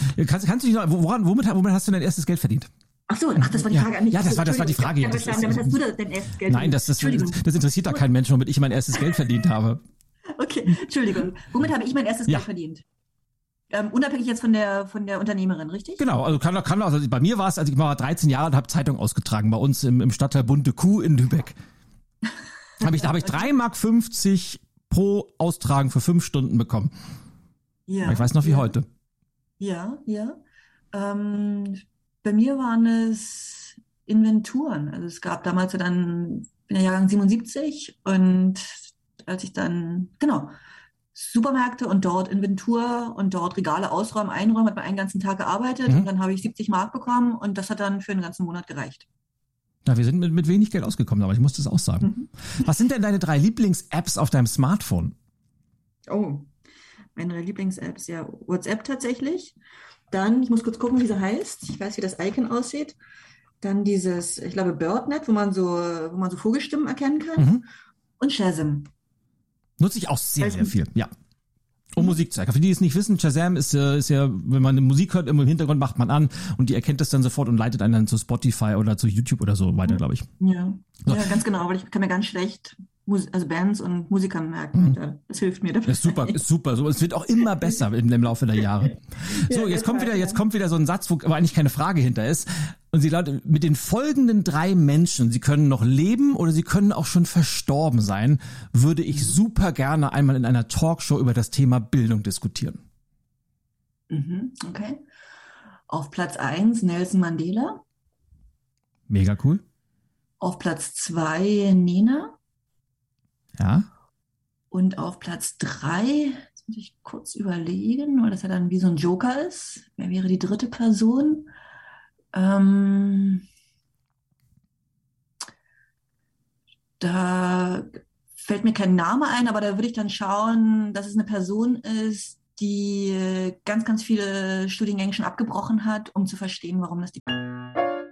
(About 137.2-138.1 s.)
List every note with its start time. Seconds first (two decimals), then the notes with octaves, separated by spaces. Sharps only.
137.27 B2 G#6 F7
137.75 D4 F4 C#5 F5